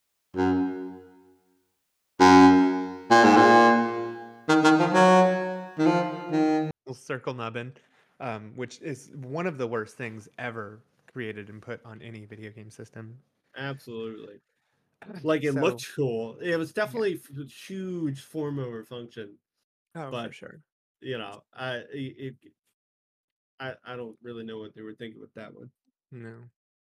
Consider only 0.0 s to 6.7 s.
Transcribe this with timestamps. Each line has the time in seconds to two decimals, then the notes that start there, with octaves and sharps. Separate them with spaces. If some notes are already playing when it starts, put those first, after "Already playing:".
0.37 F#2
2.20 F#2
3.11 A#2
3.24 G#2
3.37 A#2
4.49 D#3
4.64 D#3
4.80 F3
4.94 F#3
5.79 D#3
5.86 F3
6.32 D#3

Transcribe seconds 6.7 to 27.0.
little circle nubbin, um, which is one of the worst things ever created and put on any video game system. Absolutely. Like it So- looked cool. It was definitely f- huge form over function. oh, for but- sure. You know, I it, I I don't really know what they were thinking with that one. No.